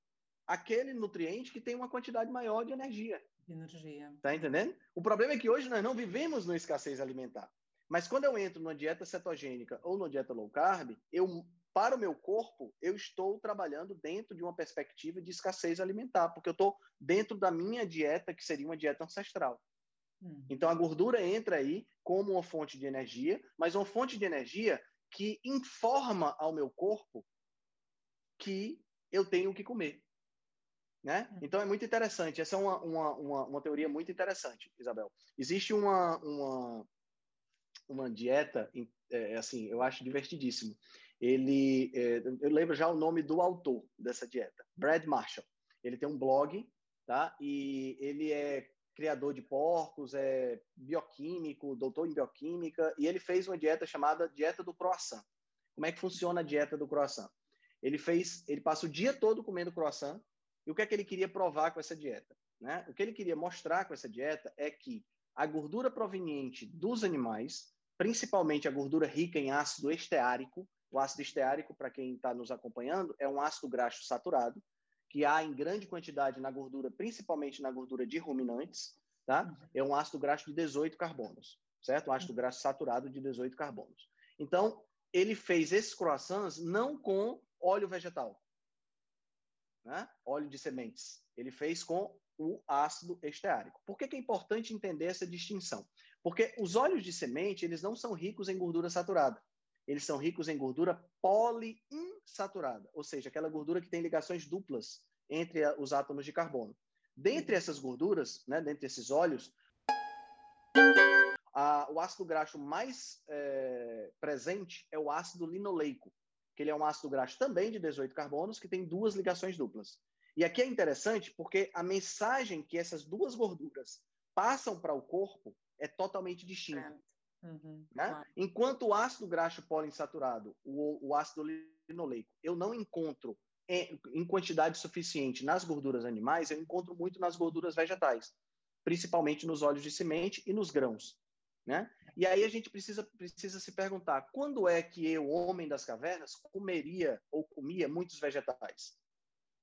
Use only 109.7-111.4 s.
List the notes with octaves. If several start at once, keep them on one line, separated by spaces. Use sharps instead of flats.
G#5
C#4 A#4 G5 G6
G4 B4 C#5